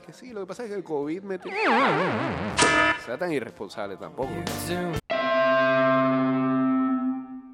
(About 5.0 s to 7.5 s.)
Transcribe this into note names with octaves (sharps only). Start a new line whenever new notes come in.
C4 E5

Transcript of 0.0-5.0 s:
que sí, lo que pasa es que el COVID me tiene... Sea tan irresponsable tampoco.